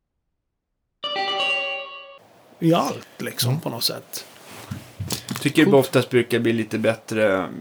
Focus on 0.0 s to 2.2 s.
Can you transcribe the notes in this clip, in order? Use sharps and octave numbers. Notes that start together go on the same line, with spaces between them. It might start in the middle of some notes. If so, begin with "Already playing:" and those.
D5
G4
D5
C#5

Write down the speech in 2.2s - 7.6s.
I allt liksom på något sätt. Tycker det oftast brukar bli lite bättre,